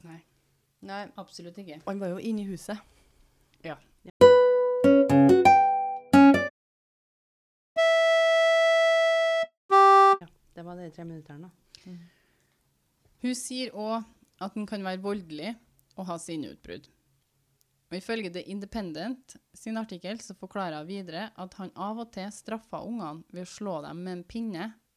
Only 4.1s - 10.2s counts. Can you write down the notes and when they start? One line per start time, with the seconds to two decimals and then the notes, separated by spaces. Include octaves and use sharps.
4.21 B4
4.84 C#4
5.09 C#3
5.29 F#4
5.45 G5
6.13 C#4
6.34 D5
7.77 E5
9.71 G4